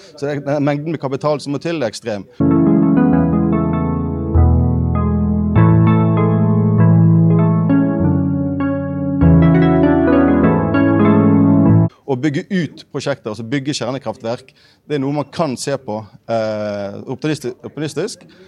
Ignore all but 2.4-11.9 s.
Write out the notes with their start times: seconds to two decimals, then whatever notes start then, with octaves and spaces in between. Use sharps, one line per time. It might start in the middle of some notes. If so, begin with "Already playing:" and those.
Already playing: F#2 C#3 E3 A3 C#4 E4
2.51 A3
2.66 G#3
2.83 A3
2.97 B3
3.12 E2 C#3 E3 B3
3.33 G#3
3.52 A3
3.73 A3
4.35 E2 B2
4.95 G#3
5.56 A2 E3 A3
5.87 A3
6.17 G#3
6.78 A2 E3
7.30 G#3
7.39 A3
7.69 C#4
8.00 F#2 D3
8.60 C#4
9.21 E2 C#3 E3 C#4
9.42 E4
9.54 F#4
9.62 E4
9.83 D4
10.07 B3
10.13 C#4
10.28 G#3
10.43 G#2 E3 A3
10.74 C#4
10.99 G#3
11.05 A3
11.66 A2 E3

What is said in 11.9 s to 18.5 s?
Å bygge ut prosjekter, altså bygge kjernekraftverk, det er noe man kan se på eh, optimistisk,